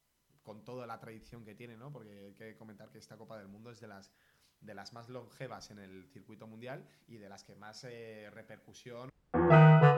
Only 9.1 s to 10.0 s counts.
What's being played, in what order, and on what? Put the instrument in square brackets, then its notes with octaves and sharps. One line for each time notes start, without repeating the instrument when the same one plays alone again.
[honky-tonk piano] E2 F3
[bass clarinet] D#3 [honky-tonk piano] E5 D#6 F#6
[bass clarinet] D3 [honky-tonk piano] B4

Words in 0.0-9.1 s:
con toda la tradición que tiene, ¿no? Porque hay que comentar que esta Copa del Mundo es de las de las más longevas en el circuito mundial y de las que más eh, repercusión